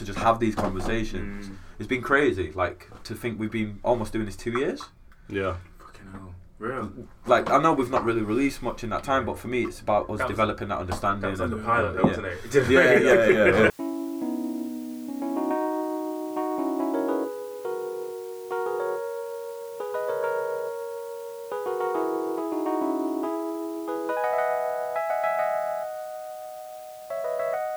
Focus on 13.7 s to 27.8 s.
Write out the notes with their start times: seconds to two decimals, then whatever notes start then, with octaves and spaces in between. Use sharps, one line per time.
13.79 C#4 E4
14.21 B3 D#4
15.08 C#4
15.22 C#4 E4
15.36 D#4 F#4
15.50 D#4 F#4
16.36 D#4 F#4
16.58 C#4 E4
16.79 C#4 E4
16.94 A#4 C#5
17.08 G#4 B4
17.65 F#4 A#4
18.51 F#4 A#4
18.66 G#4 B4
18.80 A#4 C#5
19.80 G#4 B4
19.94 B4 D#5
20.09 A#4 C#5
20.23 A#4 C#5
21.52 G#4 B4
21.66 F#4 A#4
21.80 F#4 A#4
21.94 E4 G#4
22.38 E4 G#4
22.52 D#4 F#4
22.66 D#4 F#4
22.81 C#4 E4
23.23 E4 G#4
23.88 G#4 B4
24.09 B4 D#5
24.17 G#5
24.24 D#5 F#5
24.33 E5
24.38 D#5 F#5
24.96 E5 G#5
25.10 D#5 F#5
25.23 E5 G#5
25.39 D#5 F#5
27.10 C#5 E5
27.24 B4 D#5
27.39 C#5 E5
27.53 D#5 F#5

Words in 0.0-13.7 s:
just have these conversations. Mm. It's been crazy. Like to think we've been almost doing this two years. yeah. Fucking hell. Real. Like I know we've not really released much in that time, but for me, it's about us That was- developing that understanding. That was like the pilot, yeah. wasn't it? It Yeah, yeah, yeah, yeah.